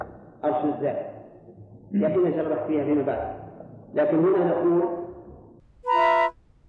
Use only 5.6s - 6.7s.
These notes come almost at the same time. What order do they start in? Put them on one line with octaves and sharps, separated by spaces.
B4 A#5 F4 E5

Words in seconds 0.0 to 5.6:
عرش الزائد لكن نشرح فيها فيما بعد. لكن هنا نقول